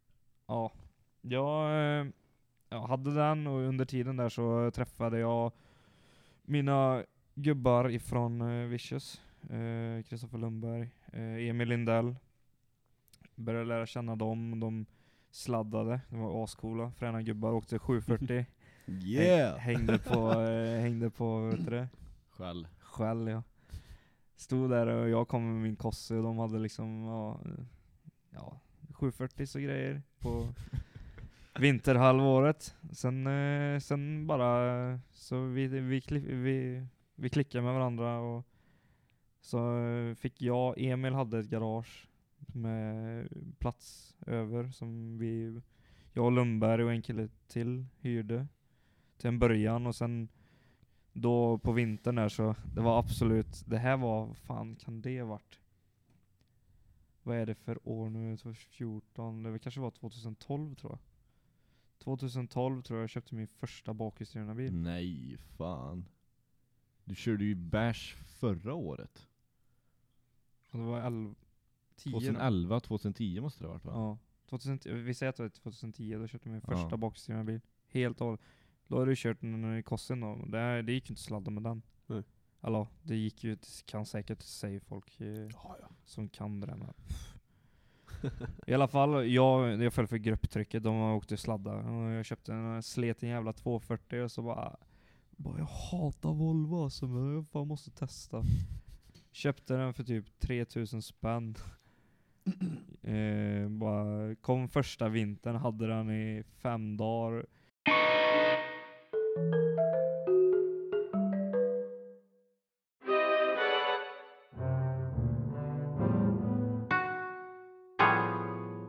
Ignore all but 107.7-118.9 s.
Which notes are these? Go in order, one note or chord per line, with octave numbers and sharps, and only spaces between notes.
D4 D#4 B4 C#6
A4
E3
A#4
E5
C5
F#4
G#4
G#4
G3
D5
B4
C4 E4 G4 D#5
G#4 A4 B4 C#5 D5 F#5
F#2 C3
D2 A#2
B2 D3
E2 A2 F3 G3
A2 B3
F#4
A2 F3 G3 B3 G#4 C#5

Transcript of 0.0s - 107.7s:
ja. Jag, eh, jag hade den och under tiden där så träffade jag mina gubbar ifrån eh, Vicious. Kristoffer Lundberg, Emil Lindell. Började lära känna dem, de sladdade, de var ascoola, fräna gubbar, åkte 740. Yeah! Häng- Hängde på, eh, hängde på, vet du det? Skäll. Skäll ja. Stod där och jag kom med min kosse och de hade liksom, ja, ja 740 och grejer på vinterhalvåret. Sen, eh, sen bara, så vi, vi, vi, vi klickade med varandra och så eh, fick jag, Emil hade ett garage med plats över som vi, jag och Lundberg och en kille till hyrde till en början och sen då på vintern där så, det var absolut, det här var, fan kan det varit? Vad är det för år nu? 2014, det kanske var 2012 tror jag. 2012 tror jag jag köpte min första bakhjulsdrivna bil. Nej, fan. Du körde ju bash förra året. Och det var 11, 10 då. 2011, 2010 måste det ha varit va? Ja. 2010, vi säger att det var 2010, då köpte jag min första Ja. bakhjulsdrivna bil. Helt och. Då hade du kört den i kossen då. Det, det gick ju inte att sladda med den. Nej. Ja, det gick ju, det kan säkert säga folk eh, Ja, ja. som kan det där med. I alla fall, jag, jag föll för grupptrycket, de åkte sladda. Jag köpte en, slet en jävla 240 och så bara, bara jag hatar Volvo alltså, men jag fan måste testa. Köpte den för typ 3000 spänn. eh, bara kom första vintern, hade den i fem dagar,